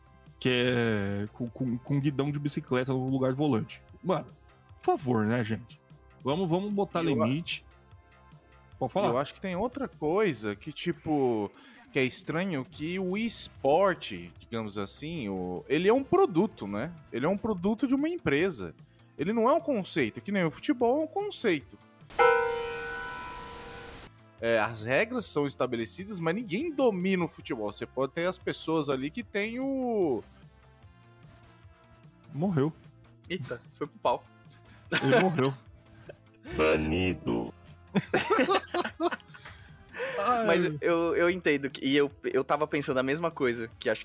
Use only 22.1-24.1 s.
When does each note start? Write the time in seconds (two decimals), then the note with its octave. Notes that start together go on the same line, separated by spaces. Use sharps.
22.19 A#4 B4 G5 E6 C7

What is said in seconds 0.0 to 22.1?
que é com, com, com guidão de bicicleta no lugar de volante. Mano, por favor, né, gente? Vamos, vamos botar Eu- limite. Pode falar. Eu acho que tem outra coisa que, tipo, que é estranho, que o esporte, digamos assim, o... ele é um produto, né? Ele é um produto de uma empresa. Ele não é um conceito, que nem o futebol é um conceito.